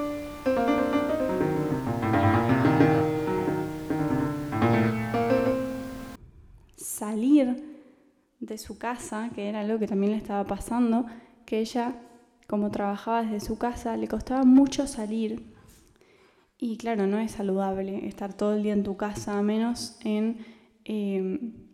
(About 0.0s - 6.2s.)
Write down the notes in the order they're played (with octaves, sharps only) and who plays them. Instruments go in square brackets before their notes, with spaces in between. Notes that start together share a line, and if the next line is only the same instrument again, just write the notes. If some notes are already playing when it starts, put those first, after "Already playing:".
Already playing: [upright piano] D4
C4
A#3
D4
C4
D4
D#4
C4
F#3
D#3
D3
C3
A#2
A2
G2
A2
A#2
C3
D#3
D#3
F#3
F#3
D#3
D#3
D3
C3
D3
A2
A#2
A3
A#3
C4
C4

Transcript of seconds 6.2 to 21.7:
salir de su casa, que era algo que también le estaba pasando, que ella como trabajaba desde su casa, le costaba mucho salir. Y claro, no es saludable estar todo el día en tu casa, menos en eh,